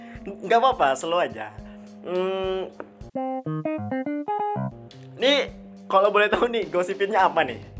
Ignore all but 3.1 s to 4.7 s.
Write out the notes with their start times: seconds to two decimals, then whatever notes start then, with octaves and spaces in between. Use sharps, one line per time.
3.15 C4
3.46 D#3
3.65 D#4
3.78 G#2
3.91 C4
4.06 D4
4.28 G#4
4.40 G#4
4.56 C2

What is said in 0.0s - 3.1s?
Nggak apa apa slow aja. Hmm,